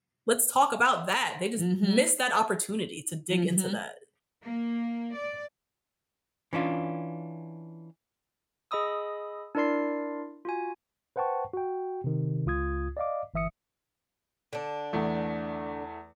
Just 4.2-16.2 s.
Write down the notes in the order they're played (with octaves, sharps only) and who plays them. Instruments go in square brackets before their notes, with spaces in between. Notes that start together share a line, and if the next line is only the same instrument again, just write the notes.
[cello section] A#3
D5
[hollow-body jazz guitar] E3 C#4 D4 F4
[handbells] G#4 D#5 B5 D#6 E6
D4 E4 A#4 D5 C6 C7
F4 F#4 G#5
[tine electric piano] B4 C5 F#5 G5 A5 C#6
F#4 G5
C3 D#3
C#2 F4 D#6 G#6
D5 D#5 F5 D6
G1 E3 E5 D#6 C#7
[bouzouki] D3 D4
[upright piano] E2 A3